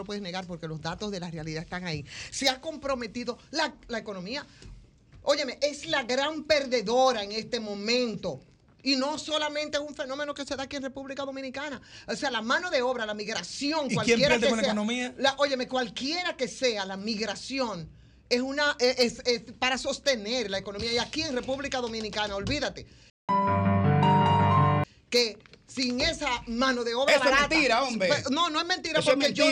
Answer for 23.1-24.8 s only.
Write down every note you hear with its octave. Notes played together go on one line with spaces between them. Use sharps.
G3 B5
G2
G2
D3
G3 A#5
G2 A#5
G2
C6
D3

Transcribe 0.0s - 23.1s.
lo puedes negar porque los datos de la realidad están ahí, se ha comprometido la, la economía. Óyeme, es la gran perdedora en este momento. Y no solamente es un fenómeno que se da aquí en República Dominicana. O sea, la mano de obra, la migración, cualquiera quién que con sea. La economía? La, óyeme, cualquiera que sea la migración es una es, es para sostener la economía. Y aquí en República Dominicana, olvídate